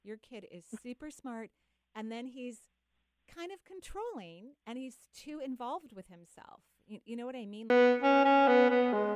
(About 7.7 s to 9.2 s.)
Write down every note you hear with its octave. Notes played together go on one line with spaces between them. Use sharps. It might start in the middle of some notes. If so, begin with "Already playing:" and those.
Already playing: B3
C#4
C#4
B3
B3
G#3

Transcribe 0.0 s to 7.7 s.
Your kid is super smart, and then he's kind of controlling and he's too involved with himself. You, you know what I mean?